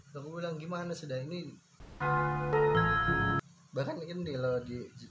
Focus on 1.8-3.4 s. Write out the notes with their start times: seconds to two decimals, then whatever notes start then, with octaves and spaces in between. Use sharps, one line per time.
2.00 D2 B3 F4 B4 G#5
2.53 A4 D#5 A#5
2.75 A1 F5 E6 G#6
3.07 G#2 C#3 F3